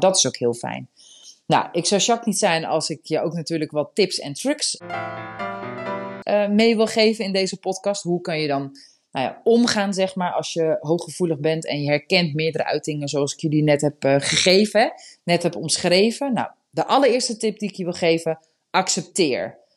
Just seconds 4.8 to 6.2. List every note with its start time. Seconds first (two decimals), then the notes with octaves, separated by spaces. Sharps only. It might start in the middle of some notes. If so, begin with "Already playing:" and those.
Already playing: A2 F3
4.90 F5
4.93 A2 E5 G5
5.17 A2
5.39 G3 D5 F5
5.63 B2
5.78 E5
5.86 G3 B4 D5